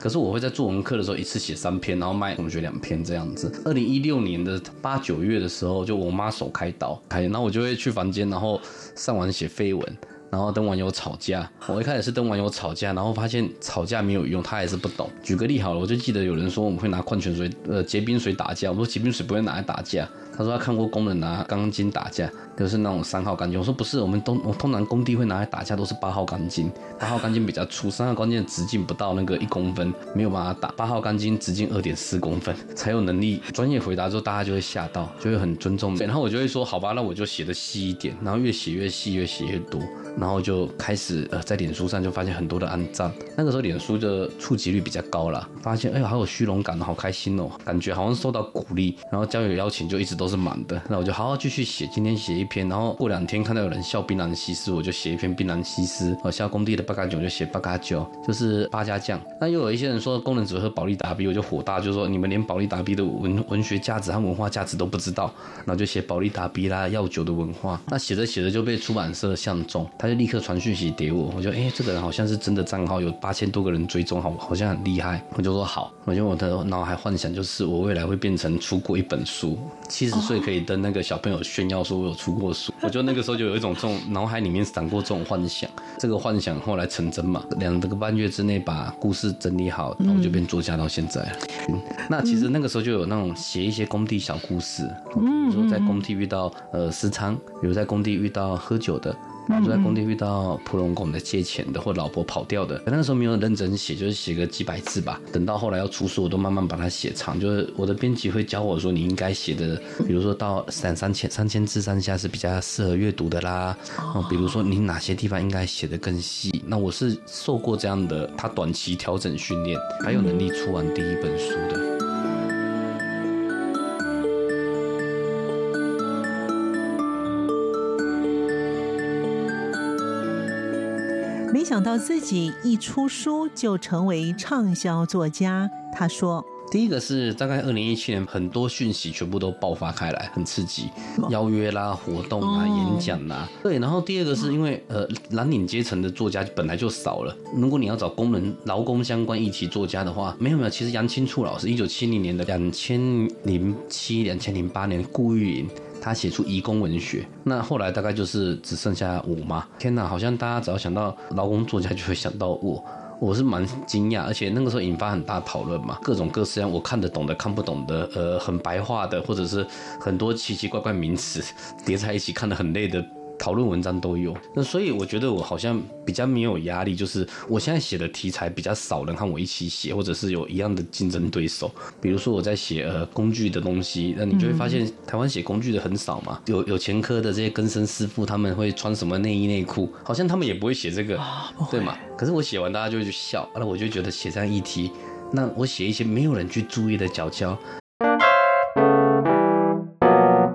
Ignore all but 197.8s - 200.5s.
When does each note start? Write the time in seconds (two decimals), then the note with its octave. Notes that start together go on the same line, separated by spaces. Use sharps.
198.01 A#3 D4
198.20 C5 C#5 E5 F5 C6
198.76 C#3 A3 B3
199.25 E3 G3
200.02 B2 F3 F#3 A#3 B3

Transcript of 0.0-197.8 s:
可是我会在作文课的时候一次写三篇，然后卖同学两篇这样子。二零一六年的八九月的时候，就我妈手开刀，开，然后我就会去房间，然后上完写绯闻。然后跟网友吵架，我一开始是跟网友吵架，然后发现吵架没有用，他还是不懂。举个例好了，我就记得有人说我们会拿矿泉水、呃结冰水打架，我说结冰水不会拿来打架。他说他看过工人拿钢筋打架，就是那种三号钢筋。我说不是，我们都我通常工地会拿来打架都是八号钢筋，八号钢筋比较粗，三号钢筋的直径不到那个一公分，没有办法打。八号钢筋直径二点四公分才有能力。专业回答之后，大家就会吓到，就会很尊重。然后我就会说好吧，那我就写的细一点，然后越写越细，越写越多。然后就开始呃，在脸书上就发现很多的按赞，那个时候脸书的触及率比较高了，发现哎呀好有虚荣感，好开心哦，感觉好像受到鼓励，然后交友邀请就一直都都是满的。那我就好好继续写，今天写一篇，然后过两天看到有人笑槟榔西施，我就写一篇槟榔西施。哦，笑工地的八嘎酒就写八嘎酒，就是八家将。那又有一些人说工人只喝保利达 B，我就火大，就说你们连保利达 B 的文文学价值和文化价值都不知道，然后就写保利达 B 啦，药酒的文化。那写着写着就被出版社相中，他就立刻传讯息给我，我就哎，这个人好像是真的账号，有八千多个人追踪，好好像很厉害。我就说好，我就我的脑海幻想就是我未来会变成出过一本书，其实岁可以跟那个小朋友炫耀说我有出过书。我就那个时候就有一种这种脑海里面闪过这种幻想，这个幻想后来成真嘛，两个半月之内把故事整理好，然后就变作家到现在。那其实那个时候就有那种写一些工地小故事，比如说在工地遇到呃私娼，比如在工地遇到喝酒的。然后就在工地遇到普龙工的借钱的，或老婆跑掉的。那个时候没有认真写，就是写个几百字吧。等到后来要出书，我都慢慢把它写长。就是我的编辑会教我说，你应该写的，比如说到三三千三千字上下是比较适合阅读的啦。哦，比如说你哪些地方应该写的更细。那我是受过这样的，他短期调整训练，还有能力出完第一本书的。想到自己一出书就成为畅销作家，他说：“第一个是大概二零一七年，很多讯息全部都爆发开来，很刺激，邀约啦、活动啊、演讲啦。对，然后第二个是因为呃蓝领阶层的作家本来就少了，如果你要找工人、劳工相关议题作家的话，没有没有。其实杨青处老师一九七零年的两千零七、两千零八年，顾玉林。”他写出移工文学，那后来大概就是只剩下我嘛。天哪，好像大家只要想到劳工作家，就会想到我。我是蛮惊讶，而且那个时候引发很大讨论嘛，各种各式样我看得懂的、看不懂的，呃，很白话的，或者是很多奇奇怪怪名词叠在一起，看得很累的。讨论文章都有，那所以我觉得我好像比较没有压力，就是我现在写的题材比较少人和我一起写，或者是有一样的竞争对手。比如说我在写呃工具的东西，那你就会发现台湾写工具的很少嘛，有有前科的这些更生师傅，他们会穿什么内衣内裤，好像他们也不会写这个，对嘛？可是我写完大家就会去笑，那我就觉得写这样议题，那我写一些没有人去注意的角角。